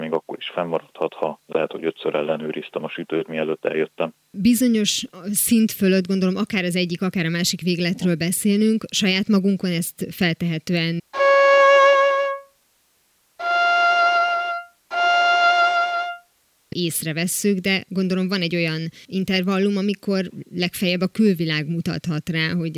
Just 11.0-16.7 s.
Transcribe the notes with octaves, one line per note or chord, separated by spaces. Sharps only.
C#5
F5
F5